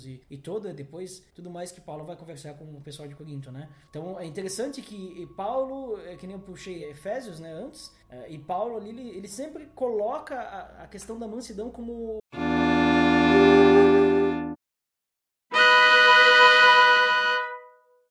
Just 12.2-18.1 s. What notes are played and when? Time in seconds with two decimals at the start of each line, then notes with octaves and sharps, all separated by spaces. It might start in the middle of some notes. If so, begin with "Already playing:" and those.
12.37 E2 D4 F4
13.30 G4
15.54 B4 D#5 B5 F#6